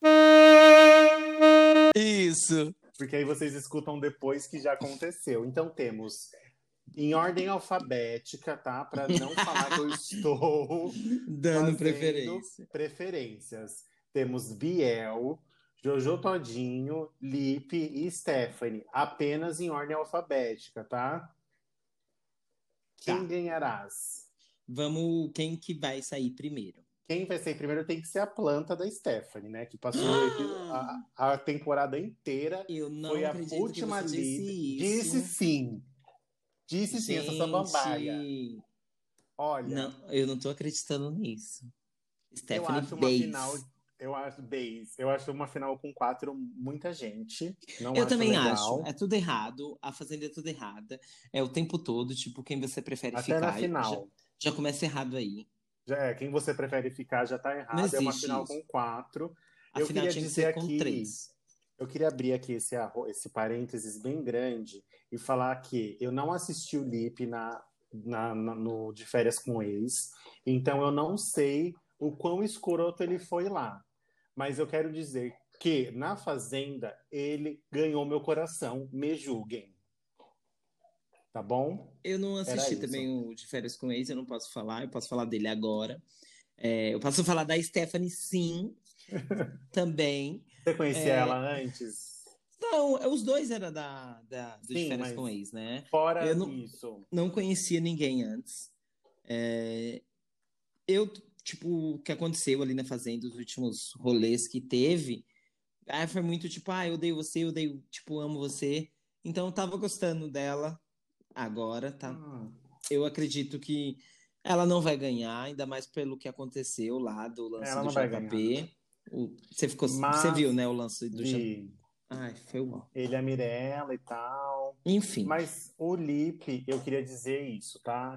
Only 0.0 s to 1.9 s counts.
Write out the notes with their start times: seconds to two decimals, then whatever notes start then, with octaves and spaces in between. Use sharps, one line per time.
0.04 D#4
1.40 D#4
1.75 D#4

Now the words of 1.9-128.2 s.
Isso. Porque aí vocês escutam depois que já aconteceu. Então temos em ordem alfabética, tá? Para não falar que eu estou Dando preferência. preferências. Temos Biel, Jojo Todinho, Lipe e Stephanie. Apenas em ordem alfabética, tá? Quem Tá. ganharás? Vamos, quem que vai sair primeiro? Quem vai ser primeiro tem que ser a planta da Stephanie, né? Que passou a, a temporada inteira. Eu não foi a acredito última que você disse. Disse sim. Disse sim, essa samambaia. Olha, Não, eu não tô acreditando nisso. eu Stephanie acho uma Bates. final. Eu acho base. Eu acho uma final com quatro muita gente. Não Eu acho também legal. acho. É tudo errado. A Fazenda é tudo errada. É o tempo todo, tipo, quem você prefere Até ficar. na final. Já, já começa errado aí. Já é, quem você prefere ficar já tá errado. É uma final isso. com quatro. A Eu final queria dizer com aqui- três. Eu queria abrir aqui esse, esse parênteses bem grande e falar que eu não assisti o Lip na, na- na- no de férias com ex, então eu não sei o quão escroto ele foi lá. Mas eu quero dizer que na Fazenda ele ganhou meu coração, me julguem. Tá bom? Eu não assisti também o De Férias com Ex, eu não posso falar, eu posso falar dele agora. É, eu posso falar da Stephanie, sim, também. Você conhecia É. ela antes? Não, os dois eram da, da, do De Sim, Férias com Ex, né? Fora Eu não- isso. Não conhecia ninguém antes. É, eu, tipo, o que aconteceu ali na Fazenda, os últimos rolês que teve, aí foi muito tipo, ah, eu odeio você, eu odeio, tipo, amo você. Então eu tava gostando dela agora, tá? Hum. Eu acredito que ela não vai ganhar, ainda mais pelo que aconteceu lá do lance Ela do JP. Você ficou, Mas- você viu, né, o lance do? Vi. Ai, foi mal. Ele, a Mirella e tal. Enfim, Mas o Lipe, eu queria dizer isso, tá?